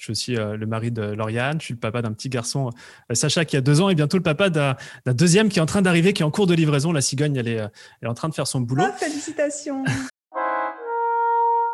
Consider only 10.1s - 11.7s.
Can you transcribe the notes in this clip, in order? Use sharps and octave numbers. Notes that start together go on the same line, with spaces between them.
C#4 D#4 E4 C5 F#5 G#5
A#4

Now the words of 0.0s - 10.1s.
Je suis aussi le mari de Lauriane, je suis le papa d'un petit garçon, Sacha, qui a deux ans, et bientôt le papa d'un deuxième qui est en train d'arriver, qui est en cours de livraison. La cigogne, elle est, elle est en train de faire son boulot. Ah, félicitations